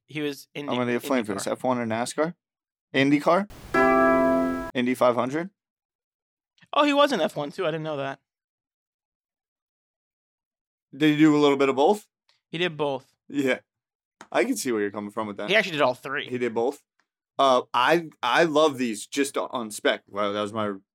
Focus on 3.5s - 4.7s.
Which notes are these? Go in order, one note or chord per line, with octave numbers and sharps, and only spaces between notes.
F2 E4 G4 E5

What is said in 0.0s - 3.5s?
He was Indy. I'm gonna get flamed for this. F one or NASCAR? IndyCar?